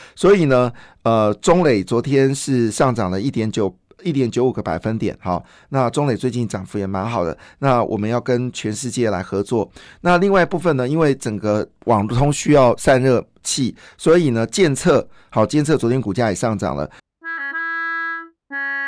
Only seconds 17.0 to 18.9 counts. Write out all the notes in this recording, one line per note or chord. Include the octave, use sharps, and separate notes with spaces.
E4
C#4
E4
C#4